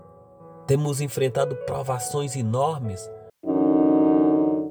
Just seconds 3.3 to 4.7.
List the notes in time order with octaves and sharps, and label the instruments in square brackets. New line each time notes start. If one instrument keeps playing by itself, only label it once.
[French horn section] F#2 D3 E3 C#4 D#4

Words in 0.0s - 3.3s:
temos enfrentado provações enormes.